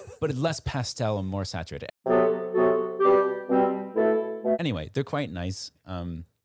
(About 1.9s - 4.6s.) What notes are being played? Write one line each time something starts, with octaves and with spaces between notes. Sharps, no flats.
C3 F#3 B3 F#4 A4
C3 F#3 B3 F#4 A4
B2 G3 C4 G4
B2 G3 C4 G4
B2 A3 E4 A4
B2 A3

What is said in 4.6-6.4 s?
Anyway, they're quite nice. Um,